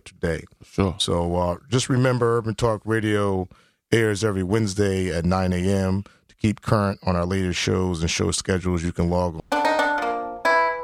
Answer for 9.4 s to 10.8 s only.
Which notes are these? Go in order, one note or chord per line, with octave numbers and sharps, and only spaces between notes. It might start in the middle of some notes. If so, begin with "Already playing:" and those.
D3 D4
D#4
D4
F3 A#3
E3 E4